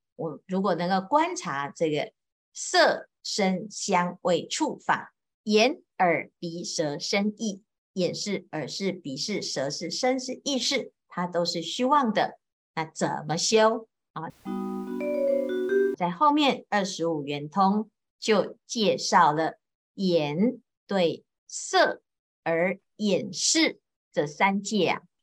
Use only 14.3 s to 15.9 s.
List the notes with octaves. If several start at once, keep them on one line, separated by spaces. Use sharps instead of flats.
G3 B3 D#4 F#4
B3 D4 F#4
D5
C#5
B3 D4 F#4 C5
F#4
B3 D4 F#4 G4